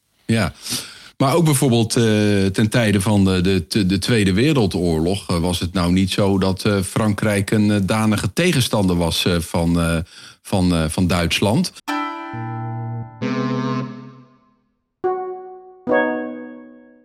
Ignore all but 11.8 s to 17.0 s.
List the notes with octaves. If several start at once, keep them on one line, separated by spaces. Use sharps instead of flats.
D4 E4 G5
A#2
C3 G#3 B3
F#4
B3 D#4 C#5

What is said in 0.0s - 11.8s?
Ja. Maar ook bijvoorbeeld uh, ten tijde van de, de, de Tweede Wereldoorlog uh, was het nou niet zo dat uh, Frankrijk een danige tegenstander was van, van, van Duitsland.